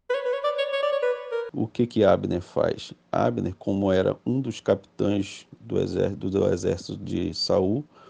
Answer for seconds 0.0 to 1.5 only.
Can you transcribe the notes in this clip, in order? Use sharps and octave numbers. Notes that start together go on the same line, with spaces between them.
B4
C#5
B4
C#5
D5
C#5
C#5
D5
C#5
B4
A#4